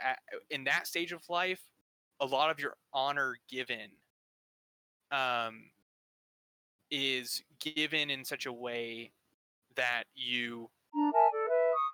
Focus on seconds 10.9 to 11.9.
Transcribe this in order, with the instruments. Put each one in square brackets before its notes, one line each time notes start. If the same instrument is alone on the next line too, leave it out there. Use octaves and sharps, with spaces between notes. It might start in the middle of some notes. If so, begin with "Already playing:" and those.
[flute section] D4 A#5
A#4 E5 G#5 A5
A4 D5
B4 E5
C#6 D#6